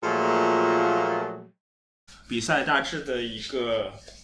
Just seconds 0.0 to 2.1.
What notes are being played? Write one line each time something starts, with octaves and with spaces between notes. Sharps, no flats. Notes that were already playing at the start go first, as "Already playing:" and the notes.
A#2 F3 F#3 A3 A#3 G#4